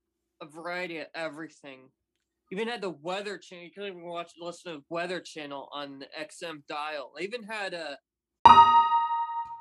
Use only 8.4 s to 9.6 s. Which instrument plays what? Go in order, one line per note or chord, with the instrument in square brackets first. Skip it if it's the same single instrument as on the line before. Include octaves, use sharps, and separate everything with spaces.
[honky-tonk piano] A#5 D#6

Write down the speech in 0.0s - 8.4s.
a variety of everything. Even had the weather channel. You couldn't even watch listen to the weather channel on the XM dial. They even had a